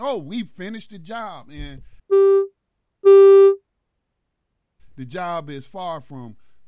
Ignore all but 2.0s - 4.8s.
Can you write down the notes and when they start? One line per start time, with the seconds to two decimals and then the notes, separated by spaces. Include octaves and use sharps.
2.12 G4
3.06 G4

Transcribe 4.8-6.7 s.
the job is far from